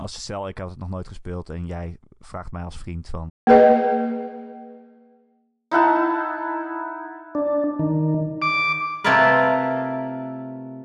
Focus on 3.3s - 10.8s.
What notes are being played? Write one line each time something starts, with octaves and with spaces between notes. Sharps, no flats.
A#3 G#4 B4 D#5
D#4 E4 F#5 A5
D4
D#3
D6
C3 A3 E4 F4 A#4 B4